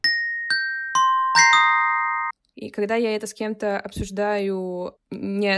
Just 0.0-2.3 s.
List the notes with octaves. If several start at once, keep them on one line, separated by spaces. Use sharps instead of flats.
A#6
G6
C6
A#5 G6 A#6 C7
D#6